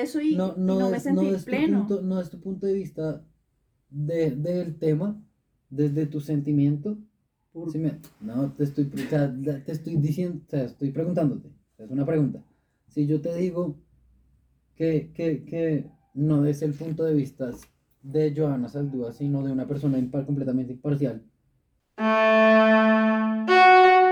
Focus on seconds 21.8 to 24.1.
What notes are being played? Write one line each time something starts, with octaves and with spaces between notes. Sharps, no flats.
A3
F#4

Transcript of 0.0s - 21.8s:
eso y no, me es- tu pleno? punto- no es tu punto de vista de- del tema, desde tu sentimiento. Me- no, te estoy, te estoy diciendo, o sea, estoy preguntándote. Es una pregunta. Si yo te digo que, que, que no es el punto de vista de Joana Saldúa, sino de una persona impar- completamente imparcial,